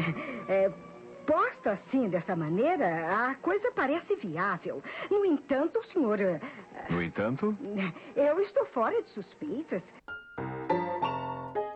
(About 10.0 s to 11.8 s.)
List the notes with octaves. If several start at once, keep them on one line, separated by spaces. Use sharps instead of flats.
F6
C2
G2 F3 C#5 A5 A#5 B6
F1 A5 A#5 C#6 E7 F7
G#4 D#5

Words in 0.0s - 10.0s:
é, é, posto assim dessa maneira, a coisa parece viável. No entanto, o senhor, eh, No entanto, eu estou fora de suspeitas.